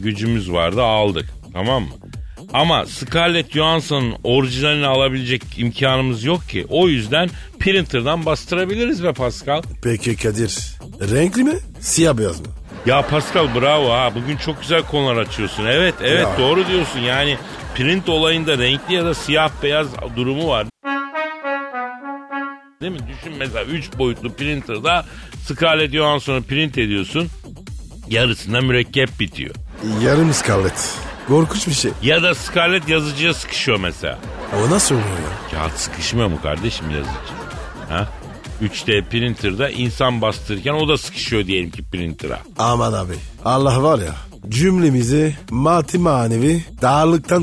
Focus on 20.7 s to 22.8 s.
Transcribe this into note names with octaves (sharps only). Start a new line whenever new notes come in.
C#4
D#4
C#4
B3
C#4
C#4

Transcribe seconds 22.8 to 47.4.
değil mi? Düşün mesela 3 boyutlu printerda Scarlett Johansson'u print ediyorsun yarısında mürekkep bitiyor. Yarım scarlet. Korkunç bir şey. Ya da Scarlett yazıcıya sıkışıyor mesela. O nasıl oluyor ya? Kağıt sıkışmıyor mu kardeşim yazıcı? Ha? 3D printer'da insan bastırırken o da sıkışıyor diyelim ki printer'a. Aman abi Allah var ya cümlemizi maddi manevi dağlıktan